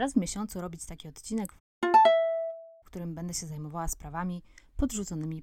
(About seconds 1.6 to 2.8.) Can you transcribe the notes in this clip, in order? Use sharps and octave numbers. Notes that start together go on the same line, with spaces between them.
F4
A5
E5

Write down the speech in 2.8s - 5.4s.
którym będę się zajmowała sprawami podrzuconymi